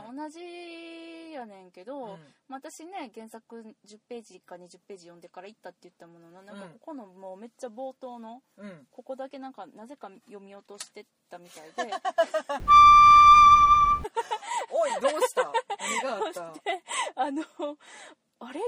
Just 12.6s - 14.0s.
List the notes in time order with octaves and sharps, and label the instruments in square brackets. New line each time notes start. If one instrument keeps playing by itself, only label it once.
[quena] D6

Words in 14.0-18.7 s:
おいどうした？何があった？あのあれ？